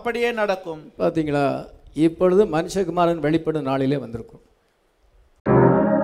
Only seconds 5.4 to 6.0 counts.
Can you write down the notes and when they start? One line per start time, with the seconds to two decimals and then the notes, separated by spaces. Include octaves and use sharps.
5.46 C#2 C3 F3 C#4 D#4